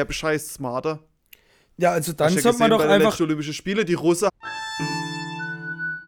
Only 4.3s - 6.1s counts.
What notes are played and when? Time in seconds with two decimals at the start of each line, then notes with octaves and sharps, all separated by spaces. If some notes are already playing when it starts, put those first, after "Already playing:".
4.43 A5 E6 G6 G#6
4.79 D3 E3
5.39 F#6
5.71 F#6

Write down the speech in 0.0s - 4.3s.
bescheißt smarter. Ja, also dann sollte man doch bei einfach. letzten Olympischen Spiele, die Russen